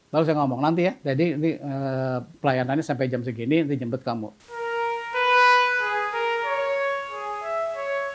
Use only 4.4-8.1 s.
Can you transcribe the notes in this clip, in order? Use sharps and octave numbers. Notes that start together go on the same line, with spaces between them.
A#4
B4
G#4
A#4
C#5
G#4
E5
C#5